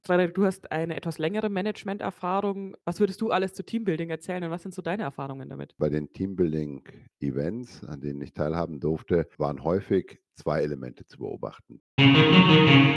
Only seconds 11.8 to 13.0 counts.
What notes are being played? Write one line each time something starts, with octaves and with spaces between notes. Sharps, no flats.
C#3
D#3
F#3
D#3
C#3